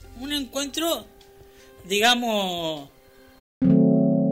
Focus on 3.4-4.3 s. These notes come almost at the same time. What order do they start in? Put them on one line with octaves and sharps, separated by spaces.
C4 F#3 D#3 A3